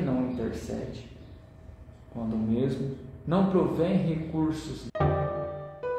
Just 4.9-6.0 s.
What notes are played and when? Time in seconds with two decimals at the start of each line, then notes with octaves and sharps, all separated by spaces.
4.95 D#5
5.00 F2 D3 G3 D5
5.83 B4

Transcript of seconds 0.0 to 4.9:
não intercede? Quando mesmo não provém recursos